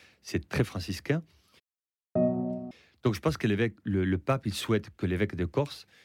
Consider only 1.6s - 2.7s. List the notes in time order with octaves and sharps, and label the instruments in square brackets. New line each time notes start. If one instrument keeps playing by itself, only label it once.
[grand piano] B2 F#3 D#5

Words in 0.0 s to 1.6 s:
c'est très franciscain.